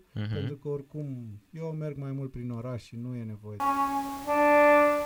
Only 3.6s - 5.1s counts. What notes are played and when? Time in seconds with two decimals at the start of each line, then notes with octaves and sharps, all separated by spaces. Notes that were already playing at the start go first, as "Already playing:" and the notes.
Already playing: C#4
4.27 D4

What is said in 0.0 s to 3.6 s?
uh-huh. pentru că oricum eu merg mai mult prin oraș și nu e nevoie